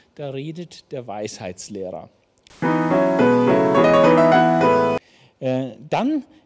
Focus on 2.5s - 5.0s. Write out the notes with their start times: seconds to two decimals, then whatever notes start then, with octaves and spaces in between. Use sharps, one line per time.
2.62 E3 B3 D#4
2.90 F#3 C#4 E4
3.19 B2 G#3 B3 B4
3.46 C#3 F#3 A3 E4
3.75 E3 G#3 B3 C#5
3.84 D#5
3.93 C#5
4.03 E3 B3 D#4 B4
4.17 E5
4.32 E3 B3 E4 F#5
4.60 A2 G#3 B3 E4 B4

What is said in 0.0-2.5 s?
da redet der Weisheitslehrer.